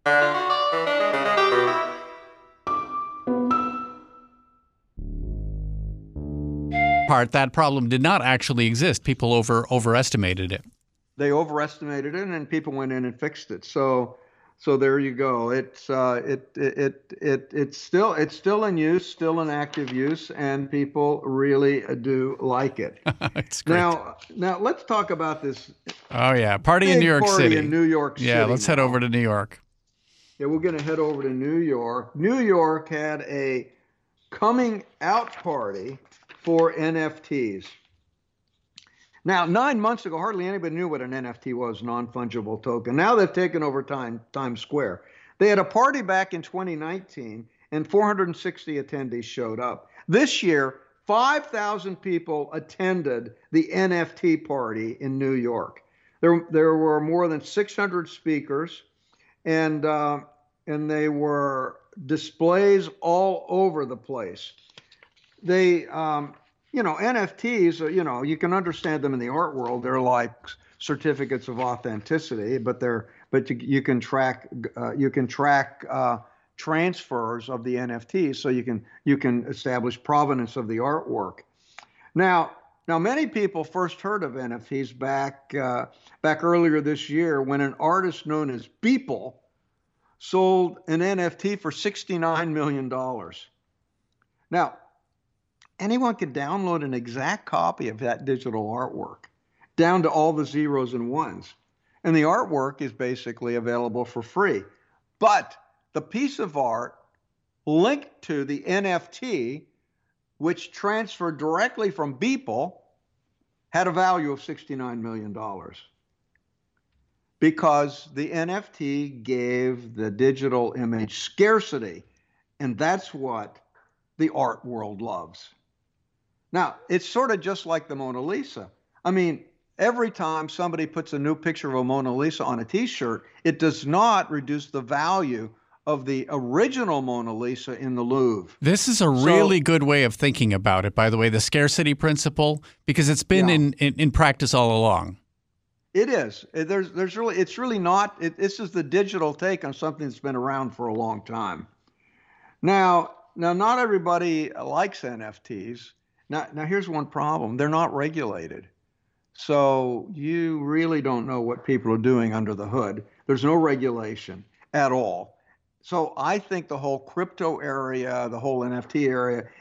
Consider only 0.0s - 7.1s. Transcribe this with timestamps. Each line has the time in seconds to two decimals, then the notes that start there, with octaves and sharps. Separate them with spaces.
0.06 D3
0.22 F4
0.34 F#4
0.50 D5
0.72 E3
0.87 D4
1.00 G#3
1.13 C#3
1.25 G#3
1.37 G4
1.51 B2
1.67 E4
2.67 D6
3.27 B3
3.51 E6
4.97 D1
5.23 G#1
6.16 D2
6.72 F5